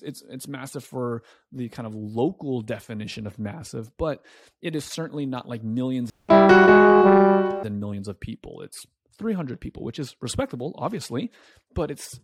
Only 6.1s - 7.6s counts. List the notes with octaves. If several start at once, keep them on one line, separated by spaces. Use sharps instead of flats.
G3 E4
F#4
G#3 F#4
G3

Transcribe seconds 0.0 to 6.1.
it's it's massive for the kind of local definition of massive, but it is certainly not like millions